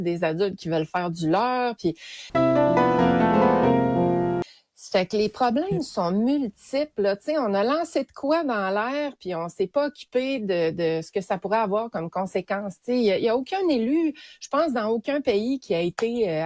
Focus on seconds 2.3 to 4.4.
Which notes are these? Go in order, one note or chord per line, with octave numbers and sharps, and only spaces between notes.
C3 E4 E5
D4 D5
F3
B3 B4
F2 A#3 A#4
A3 A4
G#3 C5
B3 B4
C3 A#3 A#4
F3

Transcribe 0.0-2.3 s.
des adultes qui veulent faire du leur, puis